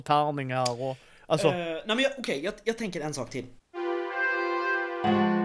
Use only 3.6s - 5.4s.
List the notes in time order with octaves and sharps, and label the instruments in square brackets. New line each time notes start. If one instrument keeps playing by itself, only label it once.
[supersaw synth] F4 G4 B4
[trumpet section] C5
[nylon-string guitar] F3 G#3 [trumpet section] F#4 C5 A5 [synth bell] F#5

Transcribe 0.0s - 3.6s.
tärningar och alltså. Eh, nej men okej, jag, jag tänker en sak till.